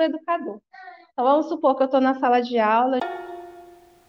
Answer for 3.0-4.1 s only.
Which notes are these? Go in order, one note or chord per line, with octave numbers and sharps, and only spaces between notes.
F4 F#4